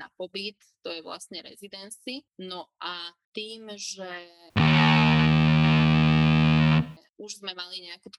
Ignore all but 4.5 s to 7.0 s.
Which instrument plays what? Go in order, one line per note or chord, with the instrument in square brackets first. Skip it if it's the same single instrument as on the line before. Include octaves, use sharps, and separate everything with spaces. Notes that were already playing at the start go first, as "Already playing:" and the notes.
[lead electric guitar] D#2 G#2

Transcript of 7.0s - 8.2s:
už sme mali nejakú